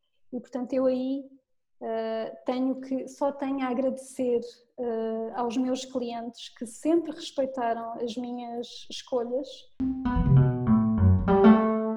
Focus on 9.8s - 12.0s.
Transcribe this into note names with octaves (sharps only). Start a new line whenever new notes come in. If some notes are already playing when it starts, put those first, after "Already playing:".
Already playing: C4
B3
E3
C3
B2
A2
F#2
F#3
G3
A3